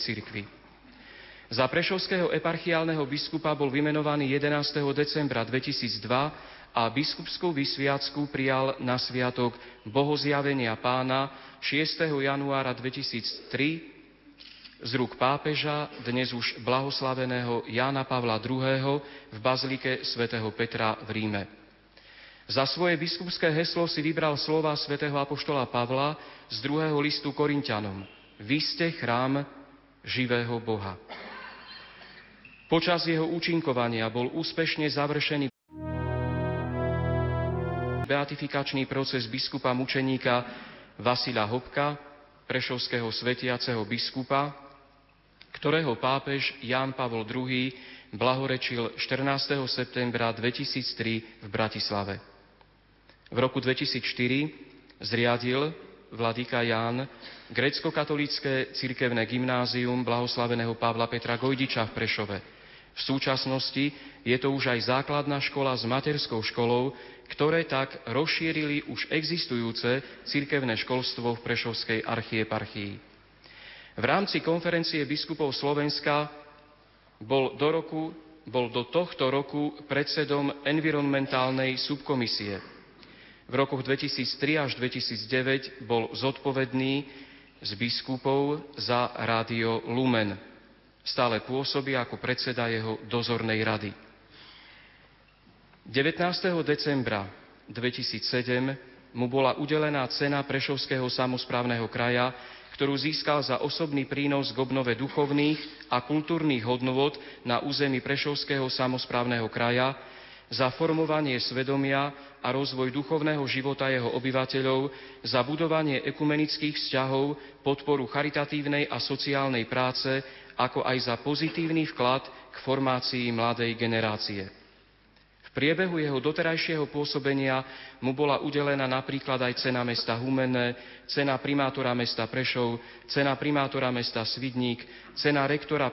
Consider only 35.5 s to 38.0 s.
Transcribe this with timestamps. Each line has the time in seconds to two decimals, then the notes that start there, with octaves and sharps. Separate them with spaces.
35.71 E2 B2 D#4
36.57 E4
37.43 F4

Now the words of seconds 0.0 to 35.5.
cirkvi. Za prešovského eparchiálneho biskupa bol vymenovaný 11. decembra 2002 a biskupskú vysviacku prijal na sviatok Bohozjavenia pána 6. januára 2003 z rúk pápeža, dnes už blahoslaveného Jána Pavla II. v bazilike svätého Petra v Ríme. Za svoje biskupské heslo si vybral slova svätého Apoštola Pavla z druhého listu Korintianom. Vy ste chrám živého Boha. Počas jeho účinkovania bol úspešne završený